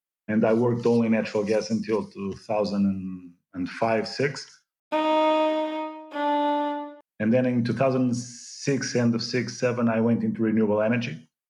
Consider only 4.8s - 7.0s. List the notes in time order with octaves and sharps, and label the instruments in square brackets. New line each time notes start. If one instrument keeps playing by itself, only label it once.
[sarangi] D#4
D4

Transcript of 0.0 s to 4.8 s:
and I worked only natural gas until 2005, six.